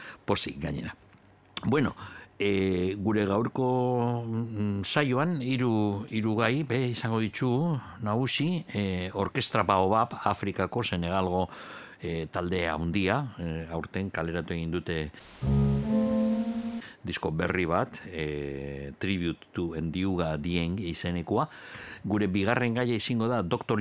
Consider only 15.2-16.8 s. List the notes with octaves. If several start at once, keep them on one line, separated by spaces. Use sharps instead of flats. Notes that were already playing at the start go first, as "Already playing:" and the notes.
C#2
A3 C4
A#3